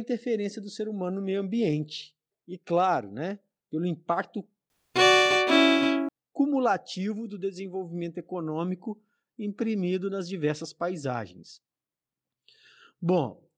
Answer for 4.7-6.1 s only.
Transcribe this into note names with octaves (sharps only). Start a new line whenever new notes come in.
F#4 D5
C#4 E4